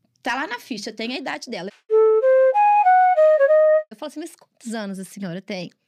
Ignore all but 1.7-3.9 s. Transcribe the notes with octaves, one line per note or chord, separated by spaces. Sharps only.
A4
C5
G#5
F#5
D#5
C#5
D#5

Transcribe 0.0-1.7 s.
Tá lá na ficha, tem a idade dela.